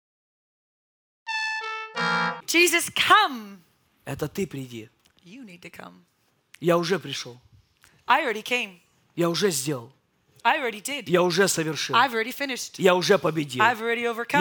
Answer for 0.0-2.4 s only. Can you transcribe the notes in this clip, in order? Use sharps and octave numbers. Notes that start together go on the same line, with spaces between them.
A5
A4
E3 F3 A#3 A#4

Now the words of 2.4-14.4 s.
Jesus, come. Это ты приди. You need to come. Я уже пришел. I already came. Я уже сделал. I already did. Я уже совершил. I've already finished. Я уже победил. I've already overcome.